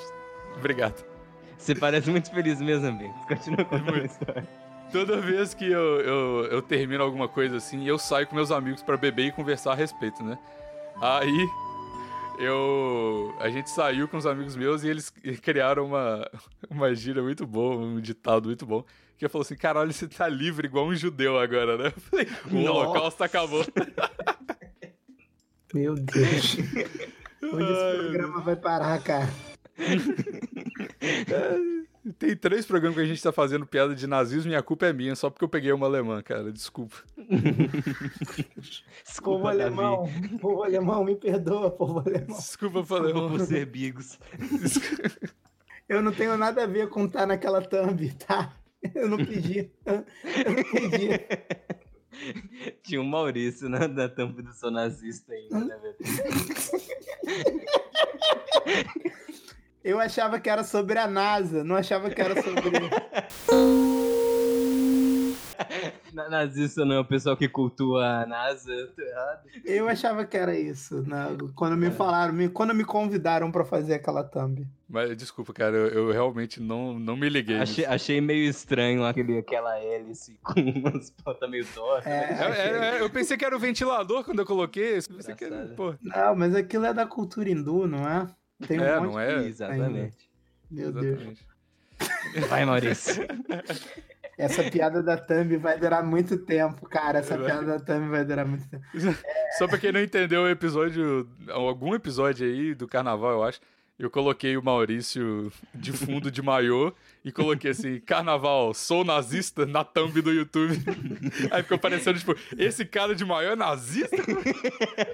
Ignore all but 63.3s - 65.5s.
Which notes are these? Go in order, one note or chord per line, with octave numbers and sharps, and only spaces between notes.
C4 A#4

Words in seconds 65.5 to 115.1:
Na- Nazista não é o pessoal que cultua a NASA. Eu tô errado. Eu achava que era isso. né? Quando me falaram, me- quando me convidaram pra fazer aquela thumb. Mas desculpa, cara, eu, eu realmente não, não me liguei. Achei, achei meio estranho aquele, aquela hélice com umas pontas meio tortas. É, É, é, é, eu pensei que era o ventilador quando eu coloquei. Eu pensei que era, pô. Não, mas aquilo é da cultura hindu, não é? Tem um É, monte não é? Exatamente. Meu Deus. Vai, Maurício. Essa piada da thumb vai durar muito tempo, cara. Essa piada da thumb vai durar muito tempo. Só pra quem não entendeu o episódio, algum episódio aí do carnaval, eu acho, eu coloquei o Maurício de fundo de maiô e coloquei assim, carnaval, sou nazista, na thumb do YouTube. Aí ficou parecendo, tipo, esse cara de maiô é nazista?